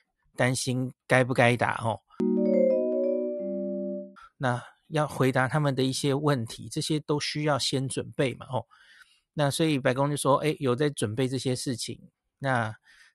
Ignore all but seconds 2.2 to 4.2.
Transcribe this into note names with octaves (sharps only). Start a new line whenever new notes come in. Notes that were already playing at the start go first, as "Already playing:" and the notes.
Already playing: G3 A#3 D#4 F#4
D5
C#5
C5
B3 D#4 F#4 D#5
C#5
D5
G3 C4 F4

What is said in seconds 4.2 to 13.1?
那要回答他们的一些问题，这些都需要先准备嘛，哦，那所以白宫就说，哎，有在准备这些事情，那